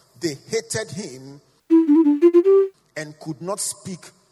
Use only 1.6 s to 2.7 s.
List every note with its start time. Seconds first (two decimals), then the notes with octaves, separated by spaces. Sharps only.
1.70 E4
1.87 D4
1.96 E4
2.04 D4
2.22 F4
2.34 F4
2.45 G4